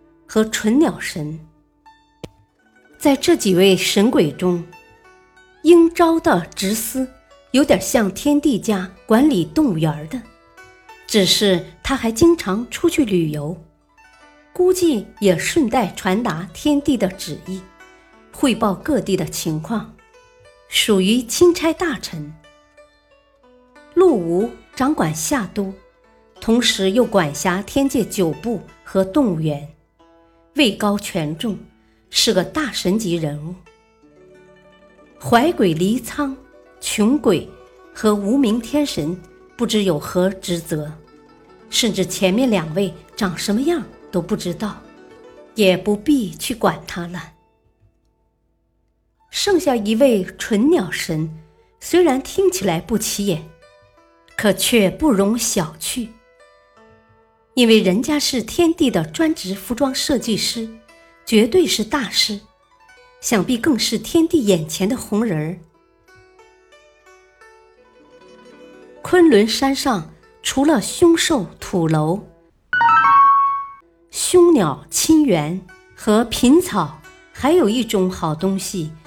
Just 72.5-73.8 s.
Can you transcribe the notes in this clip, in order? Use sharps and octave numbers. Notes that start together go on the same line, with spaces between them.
F#6
A#5
E6
G6
C#6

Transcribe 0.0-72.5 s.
和纯鸟神。在这几位神鬼中，鹰昭的职司有点像天帝家管理动物园的，只是他还经常出去旅游，估计也顺带传达天帝的旨意，汇报各地的情况。属于钦差大臣，陆吴掌管夏都，同时又管辖天界九部和动物园，位高权重，是个大神级人物。怀鬼离苍、穷鬼和无名天神不知有何职责，甚至前面两位长什么样都不知道，也不必去管他了。剩下一位纯鸟神，虽然听起来不起眼，可却不容小觑，因为人家是天帝的专职服装设计师，绝对是大师，想必更是天帝眼前的红人儿。昆仑山上除了凶兽土楼、